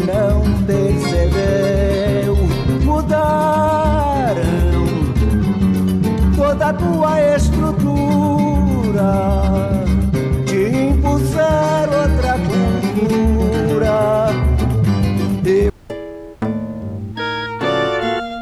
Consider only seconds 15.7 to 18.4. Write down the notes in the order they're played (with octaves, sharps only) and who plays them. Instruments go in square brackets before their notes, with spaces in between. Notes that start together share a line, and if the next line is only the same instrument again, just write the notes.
[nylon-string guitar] E4 G#4 D5
[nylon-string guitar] D#2 D5 [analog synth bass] A2
[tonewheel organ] G2
[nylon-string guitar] D#4 [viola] A#4 [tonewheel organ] G#6
[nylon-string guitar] C#3 F3 B3 [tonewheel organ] F4 F#4 A4 [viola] D5
[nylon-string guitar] A#3 [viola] F5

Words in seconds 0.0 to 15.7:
não percebeu. Mudaram toda a tua estrutura, te impuser outra cultura e